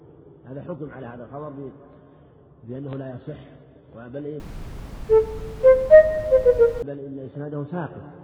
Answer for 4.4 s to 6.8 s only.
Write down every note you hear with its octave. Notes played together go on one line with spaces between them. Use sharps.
A4
C5
D#5
C5
B4
A#4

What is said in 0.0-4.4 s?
هذا حكم على هذا الخبر بأنه لا يصح. بل